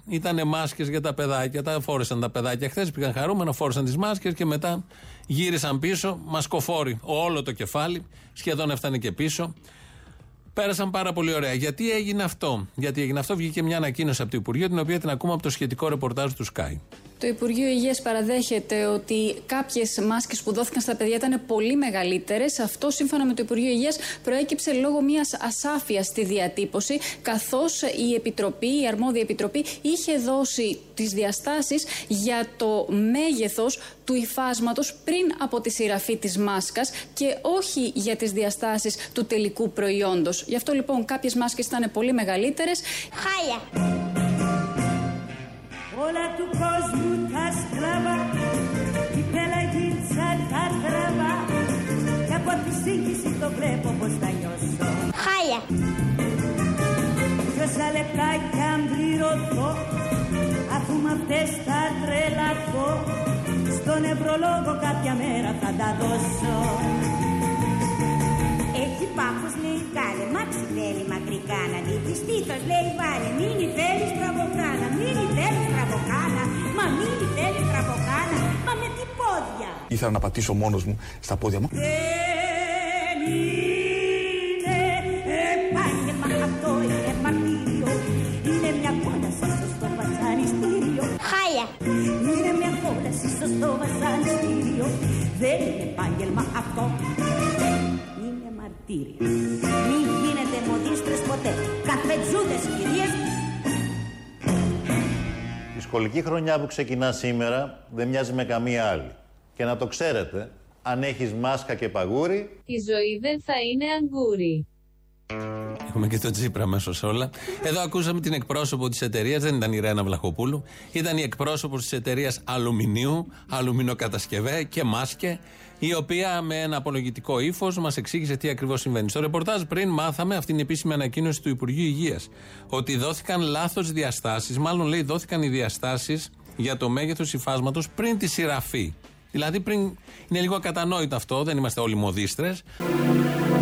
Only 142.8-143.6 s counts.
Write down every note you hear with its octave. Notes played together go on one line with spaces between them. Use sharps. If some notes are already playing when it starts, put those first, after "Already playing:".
Already playing: D3 F3 B3 E4 F4
F4